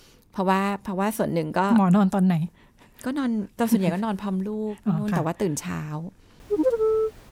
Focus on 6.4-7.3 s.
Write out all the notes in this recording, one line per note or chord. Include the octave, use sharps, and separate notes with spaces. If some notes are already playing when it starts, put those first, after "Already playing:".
G#4
D#4
C5
A#4
A4